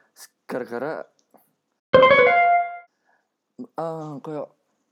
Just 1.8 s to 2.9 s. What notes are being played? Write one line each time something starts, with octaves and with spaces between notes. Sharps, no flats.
C5
C6
C#5
B4
F5